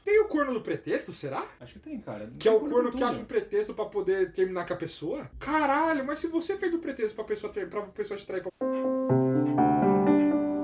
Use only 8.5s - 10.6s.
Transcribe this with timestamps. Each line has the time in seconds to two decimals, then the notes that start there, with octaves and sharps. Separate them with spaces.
8.61 C4
8.84 C4
9.10 C3
9.34 D3
9.58 D2
9.82 G3
10.07 D4
10.31 D4